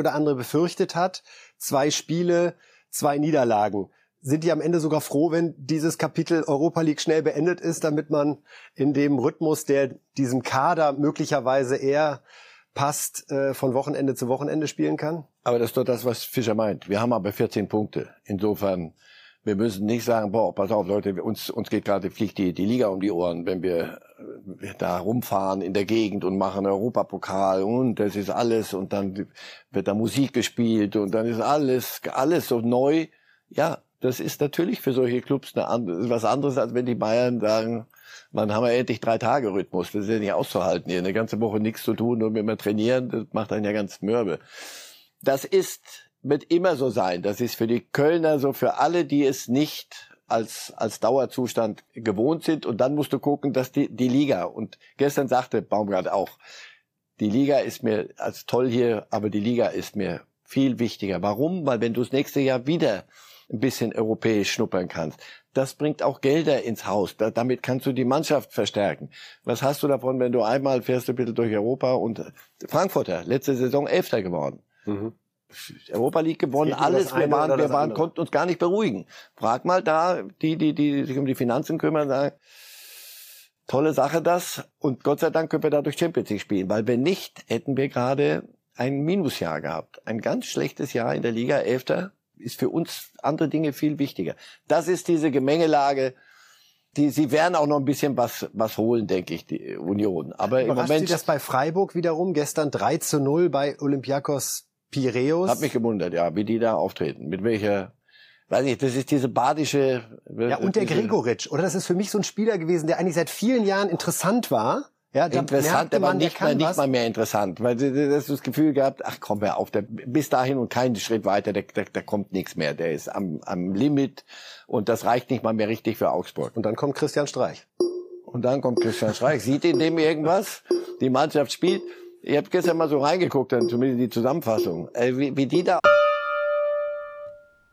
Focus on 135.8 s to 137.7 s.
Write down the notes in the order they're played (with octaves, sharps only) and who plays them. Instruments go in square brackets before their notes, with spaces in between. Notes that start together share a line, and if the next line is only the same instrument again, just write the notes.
[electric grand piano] D5 D#6 F6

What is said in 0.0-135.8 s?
oder andere befürchtet hat. Zwei Spiele, zwei Niederlagen. Sind die am Ende sogar froh, wenn dieses Kapitel Europa League schnell beendet ist, damit man in dem Rhythmus, der diesem Kader möglicherweise eher passt, äh, von Wochenende zu Wochenende spielen kann? Aber das ist doch das, was Fischer meint. Wir haben aber 14 Punkte. Insofern wir müssen nicht sagen, boah, pass auf, Leute, uns, uns geht gerade fliegt die, die Liga um die Ohren, wenn wir da rumfahren in der Gegend und machen Europapokal und das ist alles und dann wird da Musik gespielt und dann ist alles, alles so neu. Ja, das ist natürlich für solche Clubs eine, was anderes, als wenn die Bayern sagen, man haben wir endlich drei Tage Rhythmus. Das ist ja nicht auszuhalten hier. Eine ganze Woche nichts zu tun und immer trainieren, das macht einen ja ganz mürbe. Das ist wird immer so sein. Das ist für die Kölner so, für alle, die es nicht als, als Dauerzustand gewohnt sind. Und dann musst du gucken, dass die, die Liga, und gestern sagte Baumgart auch, die Liga ist mir als toll hier, aber die Liga ist mir viel wichtiger. Warum? Weil wenn du das nächste Jahr wieder ein bisschen europäisch schnuppern kannst, das bringt auch Gelder ins Haus. Da, damit kannst du die Mannschaft verstärken. Was hast du davon, wenn du einmal fährst du bitte durch Europa und Frankfurter, letzte Saison Elfter geworden. Mhm. Europa League gewonnen, alles. Wir waren, wir waren, konnten uns gar nicht beruhigen. Frag mal da, die, die, die sich um die Finanzen kümmern, sagen, tolle Sache das. Und Gott sei Dank können wir dadurch Champions League spielen, weil wenn nicht, hätten wir gerade ein Minusjahr gehabt. Ein ganz schlechtes Jahr in der Liga, Elfter, ist für uns andere Dinge viel wichtiger. Das ist diese Gemengelage, die, sie werden auch noch ein bisschen was, was holen, denke ich, die Union. Aber im Moment. Sie das bei Freiburg wiederum? Gestern 3 zu 0 bei Olympiakos Piräus. Hat mich gewundert, ja, wie die da auftreten. Mit welcher, weiß nicht, das ist diese badische. Ja, und der Gregoritsch, oder? Das ist für mich so ein Spieler gewesen, der eigentlich seit vielen Jahren interessant war. Ja, interessant, aber man, nicht, mal, nicht mal mehr interessant, weil du hast das Gefühl gehabt, ach komm hör auf, der, bis dahin und keinen Schritt weiter, der, der, der kommt nichts mehr, der ist am, am Limit und das reicht nicht mal mehr richtig für Augsburg. Und dann kommt Christian Streich. Und dann kommt Christian Streich, sieht in dem irgendwas, die Mannschaft spielt Ich habe gestern mal so reingeguckt, dann zumindest die Zusammenfassung, äh, wie, wie die da